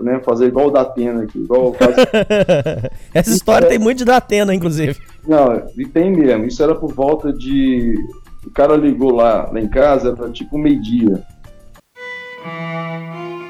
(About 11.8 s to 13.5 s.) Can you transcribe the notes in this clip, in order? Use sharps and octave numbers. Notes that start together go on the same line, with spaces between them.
B4
E3
F4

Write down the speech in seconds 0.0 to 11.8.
né? Fazer igual o da Atena aqui. Igual Essa história tem muito de da Atena, inclusive. Não, e tem mesmo. Isso era por volta de. O cara ligou lá, lá em casa, era tipo meio-dia.